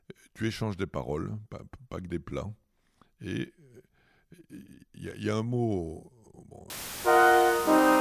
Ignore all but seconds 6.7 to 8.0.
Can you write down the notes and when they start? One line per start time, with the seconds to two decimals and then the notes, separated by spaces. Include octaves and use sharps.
7.06 F4 A#4 D#5 F#5
7.65 G3 C4 D#4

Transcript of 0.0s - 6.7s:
tu échanges des paroles, pas que des plats, et il y, a un mot,